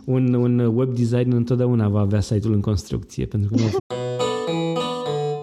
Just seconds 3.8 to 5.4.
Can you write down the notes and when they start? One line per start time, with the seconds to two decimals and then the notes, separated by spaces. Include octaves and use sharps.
3.91 B2
4.20 B3 D4 A4
4.47 E3
4.76 B3 D4
5.06 D3